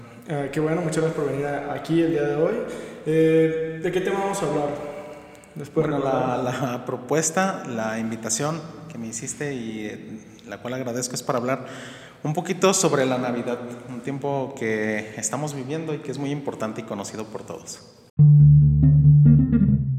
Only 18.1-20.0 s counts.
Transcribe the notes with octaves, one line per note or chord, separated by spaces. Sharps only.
D3
D2
D2
D3 C4
D3
D2 A#3
C4
D2
A#3
G3
C3 G#3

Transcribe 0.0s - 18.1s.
Eh, qué bueno, muchas gracias por venir aquí el día de hoy. Eh, ¿De qué tema vamos a hablar? Después bueno, la, la, propuesta, la invitación que me hiciste y eh, la cual agradezco es para hablar un poquito sobre la Navidad, un tiempo que estamos viviendo y que es muy importante y conocido por todos.